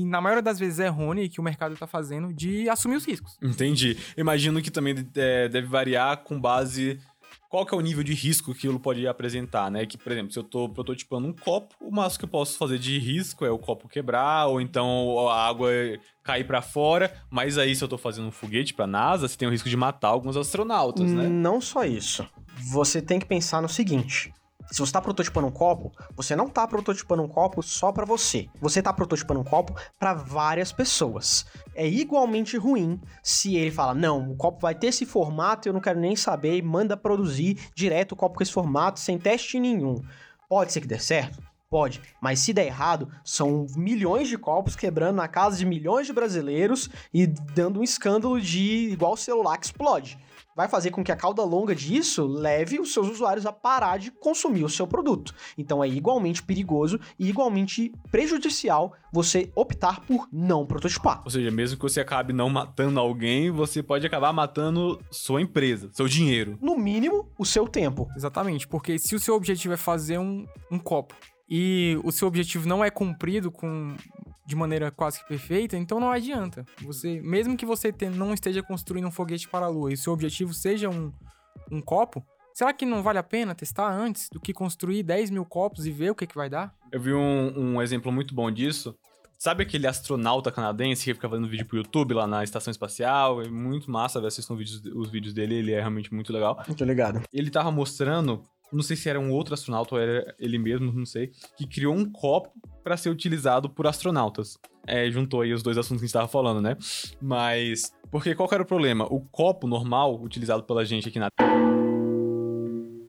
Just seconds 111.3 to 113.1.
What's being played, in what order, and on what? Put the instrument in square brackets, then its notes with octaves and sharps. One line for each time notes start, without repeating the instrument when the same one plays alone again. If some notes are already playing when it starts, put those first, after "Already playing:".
[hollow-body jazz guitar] A#2 D#4 B4 A5